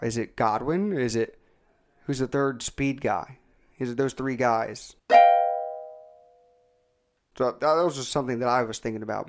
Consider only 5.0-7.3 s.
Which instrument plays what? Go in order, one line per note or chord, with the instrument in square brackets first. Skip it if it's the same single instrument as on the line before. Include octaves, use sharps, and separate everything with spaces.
[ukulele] B4 D#5 F5 G5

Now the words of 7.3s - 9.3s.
So uh, that was just something that I was thinking about.